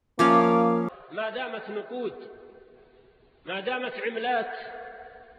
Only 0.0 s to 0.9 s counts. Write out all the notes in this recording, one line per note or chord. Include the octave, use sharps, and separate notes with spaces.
F3 A#3 C#4 F5 D6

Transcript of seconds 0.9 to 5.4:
ما دامت نقود ما دامت عملات